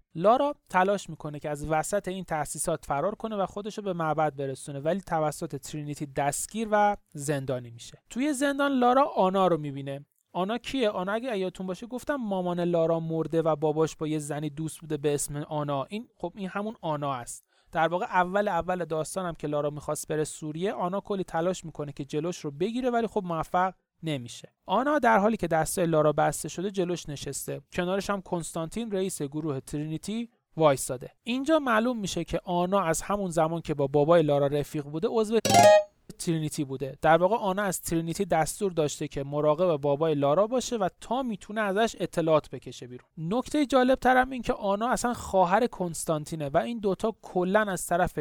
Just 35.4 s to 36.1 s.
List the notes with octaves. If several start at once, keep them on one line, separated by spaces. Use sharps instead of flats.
C#5 D#5 F5 G5 G#5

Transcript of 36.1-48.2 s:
ترینیتی بوده. در واقع آنا از ترینیتی دستور داشته که مراقب بابای لارا باشه و تا می‌تونه ازش اطلاعات بکشه بیرون. نکته جالب ترم این که آنا اصلا خواهر کنستانتینه و این دوتا کلا از طرف